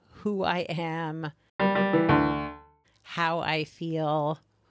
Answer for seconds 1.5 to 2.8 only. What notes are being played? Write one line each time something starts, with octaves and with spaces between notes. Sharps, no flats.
G3
G3
E3
D2